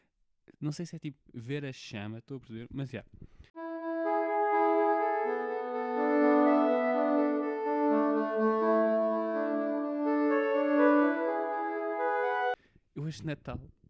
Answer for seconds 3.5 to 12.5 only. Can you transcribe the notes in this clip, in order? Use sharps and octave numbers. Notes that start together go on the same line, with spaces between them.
E4
E4
G#4
G#4
E4
G#4
A4
B3
B3
A4
D4
B3
E5
B3
D4
A4
A4
D4
A3
A3
A3
E4
A3
E4
D4
D4
D4
A4
C#5
D4
B4
E4
G#4
E4
G#4
B4
F#5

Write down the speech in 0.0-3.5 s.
Não sei se é tipo ver a chama, estou a perceber, mas já. Yeah,